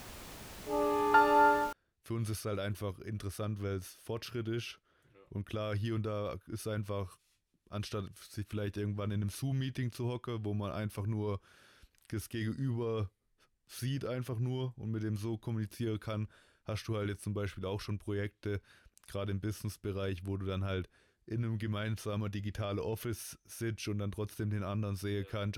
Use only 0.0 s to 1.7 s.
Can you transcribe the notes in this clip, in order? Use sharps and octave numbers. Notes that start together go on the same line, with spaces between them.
D4 G#4
A5 F6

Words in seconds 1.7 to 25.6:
für uns ist es halt einfach interessant, weil es Fortschritt ist. Und klar, hier und da ist einfach anstatt sich vielleicht irgendwann in einem Zoom-Meeting zu hocken, wo man einfach nur das Gegenüber sieht, einfach nur und mit dem so kommunizieren kann, hast du halt jetzt zum Beispiel auch schon Projekte, gerade im Business-Bereich, wo du dann halt in einem gemeinsamen digitalen Office sitzt und dann trotzdem den anderen sehen kannst.